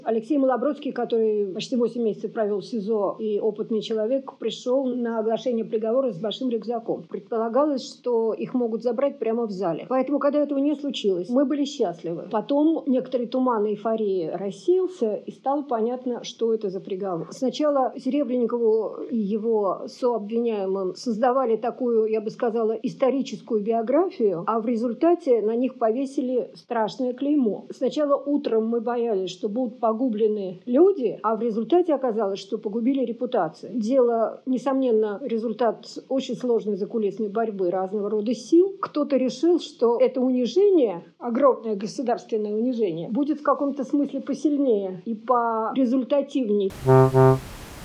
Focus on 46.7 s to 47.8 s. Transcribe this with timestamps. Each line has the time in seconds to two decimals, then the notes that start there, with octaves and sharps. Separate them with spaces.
46.85 C3
47.12 C3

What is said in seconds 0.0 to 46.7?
Алексей Малобродский, который почти 8 месяцев провел в СИЗО и опытный человек, пришел на оглашение приговора с большим рюкзаком. Предполагалось, что их могут забрать прямо в зале. Поэтому, когда этого не случилось, мы были счастливы. Потом некоторый туман эйфории рассеялся, и стало понятно, что это за приговор. Сначала Серебренников Михайлову и его сообвиняемым создавали такую, я бы сказала, историческую биографию, а в результате на них повесили страшное клеймо. Сначала утром мы боялись, что будут погублены люди, а в результате оказалось, что погубили репутацию. Дело, несомненно, результат очень сложной закулисной борьбы разного рода сил. Кто-то решил, что это унижение, огромное государственное унижение, будет в каком-то смысле посильнее и порезультативнее